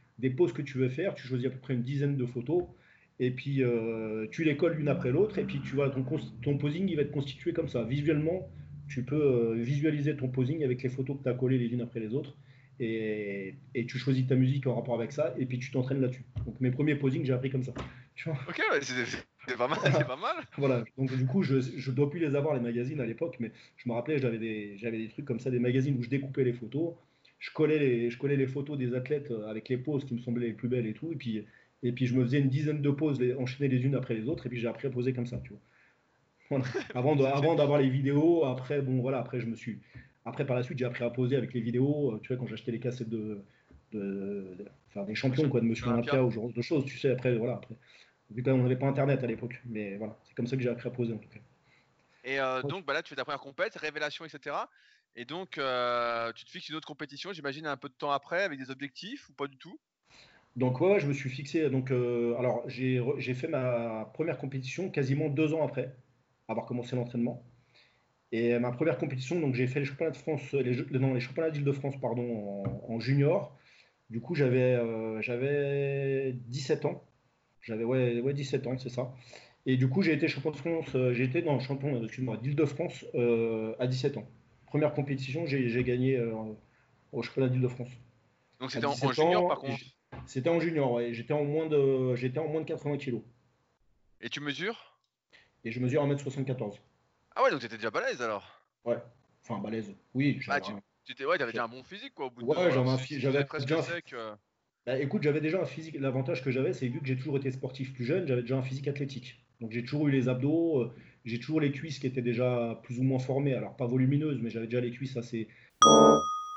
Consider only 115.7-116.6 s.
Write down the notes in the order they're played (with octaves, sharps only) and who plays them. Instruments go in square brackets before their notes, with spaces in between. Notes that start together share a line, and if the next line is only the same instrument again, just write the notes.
[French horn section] D#2 D3 A3 [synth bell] D#6